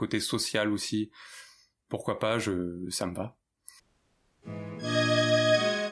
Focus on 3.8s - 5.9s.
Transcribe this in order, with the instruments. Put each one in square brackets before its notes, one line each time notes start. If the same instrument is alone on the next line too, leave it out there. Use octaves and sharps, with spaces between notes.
[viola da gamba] G#2 E3 G#3
[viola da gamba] A#2 D4 [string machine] D#5 G#6
[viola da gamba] G#3 F#4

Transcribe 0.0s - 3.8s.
côté social aussi. Pourquoi pas Je ça me va.